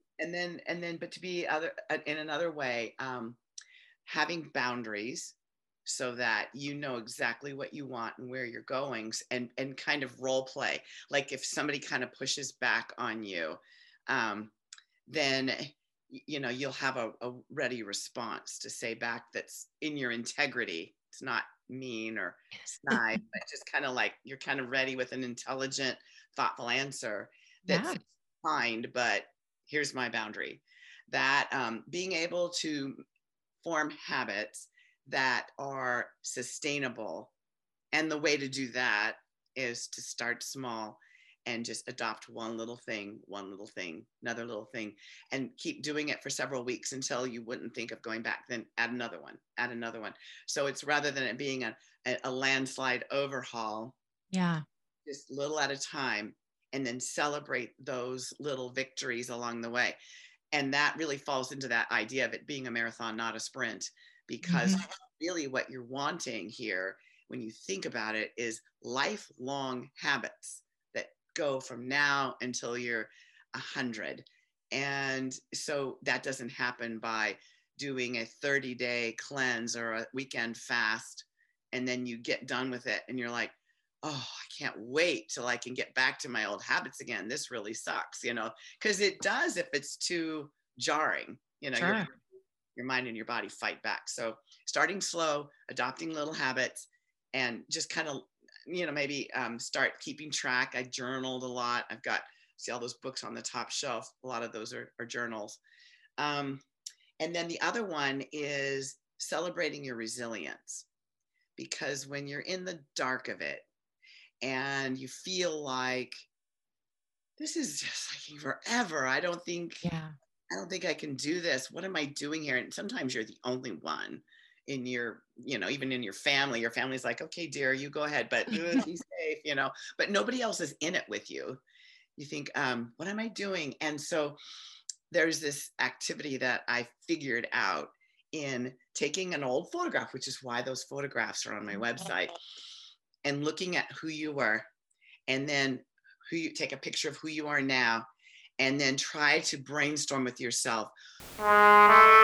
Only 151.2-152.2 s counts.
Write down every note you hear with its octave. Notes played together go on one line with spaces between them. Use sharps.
G#3
A3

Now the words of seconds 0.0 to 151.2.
and then, and then, but to be other uh, in another way, um, having boundaries so that you know exactly what you want and where you're going and, and kind of role play. Like if somebody kind of pushes back on you, um, then you know you'll have a, a ready response to say back that's in your integrity it's not mean or snide but just kind of like you're kind of ready with an intelligent thoughtful answer that's yeah. kind but here's my boundary that um, being able to form habits that are sustainable and the way to do that is to start small and just adopt one little thing, one little thing, another little thing, and keep doing it for several weeks until you wouldn't think of going back. Then add another one, add another one. So it's rather than it being a, a landslide overhaul. Yeah. Just little at a time, and then celebrate those little victories along the way. And that really falls into that idea of it being a marathon, not a sprint, because mm-hmm. really what you're wanting here, when you think about it, is lifelong habits that go from now until you're 100. And so that doesn't happen by doing a 30 day cleanse or a weekend fast. And then you get done with it and you're like, oh, I can't wait till I can get back to my old habits again. This really sucks, you know, because it does if it's too jarring, you know, sure. your, your mind and your body fight back. So starting slow, adopting little habits, and just kind of you know, maybe um, start keeping track. I journaled a lot. I've got, see all those books on the top shelf. A lot of those are, are journals. Um, and then the other one is celebrating your resilience. Because when you're in the dark of it and you feel like this is just like forever, I don't think, yeah. I don't think I can do this. What am I doing here? And sometimes you're the only one in your you know even in your family your family's like okay dear you go ahead but uh, be safe you know but nobody else is in it with you you think um, what am i doing and so there's this activity that I figured out in taking an old photograph, which is why those photographs are on my website, and looking at who you were, and then who you take a picture of who you are now, and then try to brainstorm with yourself